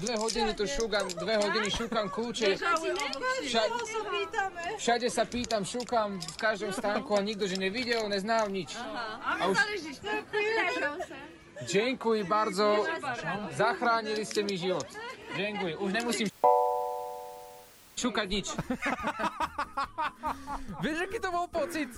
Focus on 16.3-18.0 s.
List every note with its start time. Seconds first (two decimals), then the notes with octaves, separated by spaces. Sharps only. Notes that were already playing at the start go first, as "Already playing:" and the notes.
16.44 B4 D5 F#5 A5 B5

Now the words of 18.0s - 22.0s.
šukať nič. Vieš, aký to bol pocit?